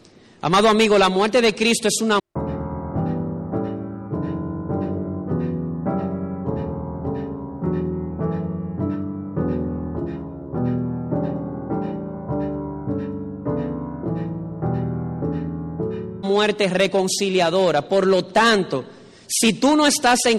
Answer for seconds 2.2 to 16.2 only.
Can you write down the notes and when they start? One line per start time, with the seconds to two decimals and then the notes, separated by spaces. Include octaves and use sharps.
2.35 E1 D2 C#3
2.94 A1 G2 E3 G3 B3
3.52 A2 G3 C#4 E4
4.11 F#1 E2 D3
4.69 G1 F#2 D3 G3
5.28 E2 C#3 F#3 B3
5.86 F#2 C#3 G3 C#4 E4
6.44 E1 D2 C#3
7.03 D2 C#3 G3
7.61 E1 E2 D3 F#3
8.19 F#2 E3 A3
8.78 G2 D3 A3 E4
9.36 E1 E2 D3 F#3 B3
9.95 C#2 C#3 E3
10.53 E2 B2 G3 B3
11.11 E1 E2 C#3 G3 D4
11.70 A1 A2 G3 D4
12.28 D2 D3 G3 D4
12.87 G2 D3 A3 C#4
13.45 D2 C#3 E3 B3 D4
14.03 B1 A2 E3
14.62 E2 B2 G3 B3
15.20 E2 D3 A3 C#4
15.78 A2 F#3 A3 E4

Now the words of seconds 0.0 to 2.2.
Amado amigo, la muerte de Cristo es una